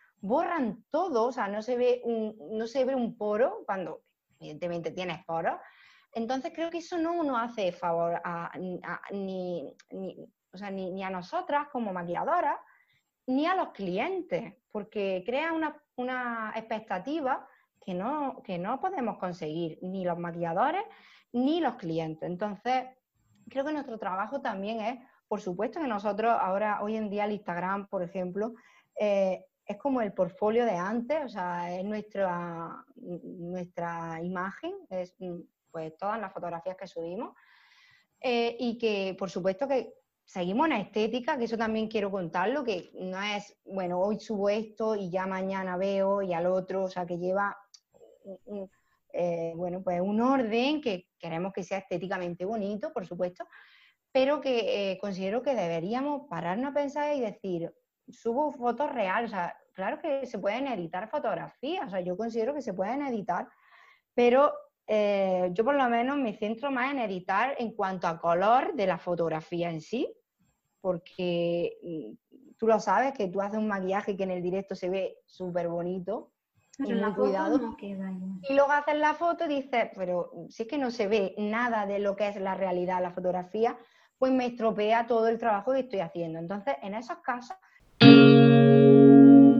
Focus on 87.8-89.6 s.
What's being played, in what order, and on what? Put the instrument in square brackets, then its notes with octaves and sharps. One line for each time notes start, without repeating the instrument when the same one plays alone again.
[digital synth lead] C#3 [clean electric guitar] A#3